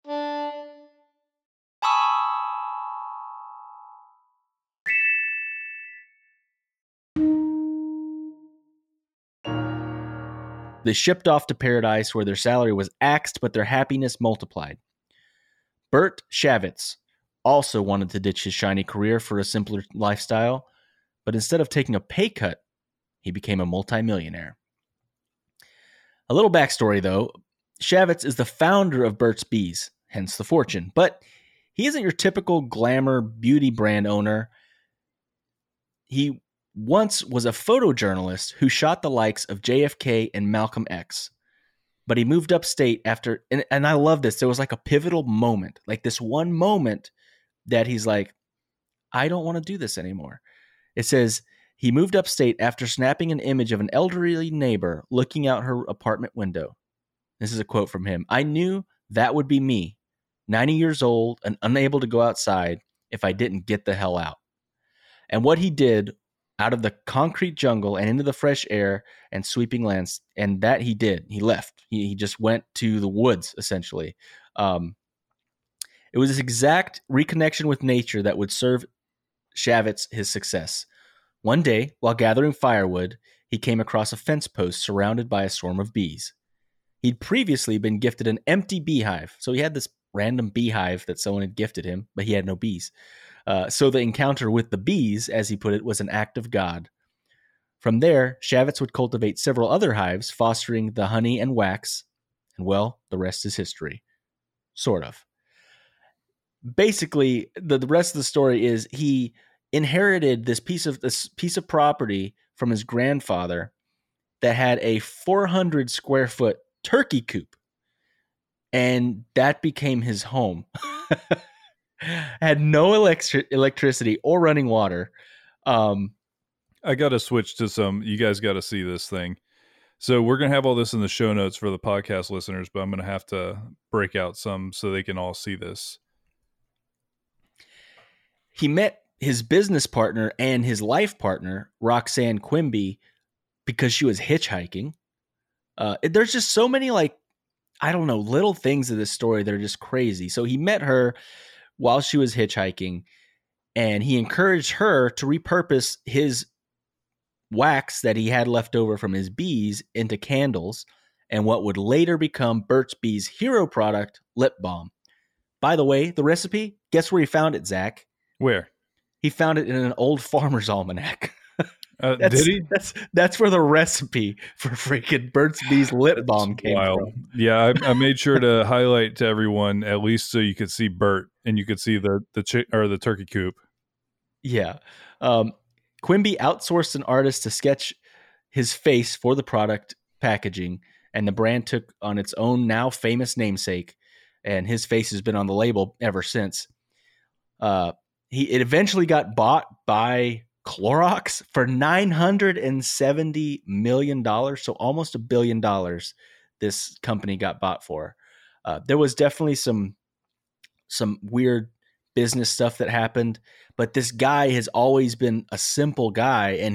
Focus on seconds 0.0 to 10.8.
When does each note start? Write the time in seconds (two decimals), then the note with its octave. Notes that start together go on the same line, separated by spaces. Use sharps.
0.07 D4
1.82 G#5 A5 B5 C#6 D#6 E6
4.86 A6 B6 C#7 E7
7.16 D#4
9.44 D#1 A#2 D#3 C#5 F7